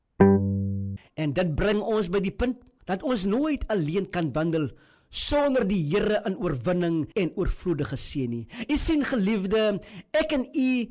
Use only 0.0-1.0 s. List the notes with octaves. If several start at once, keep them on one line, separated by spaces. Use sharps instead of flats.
G2 G3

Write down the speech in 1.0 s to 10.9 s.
En dit bring ons by die punt dat ons nooit alleen kan wandel sonder die Here in oorwinning en oorvloedige seën nie. U sien geliefde, ek en u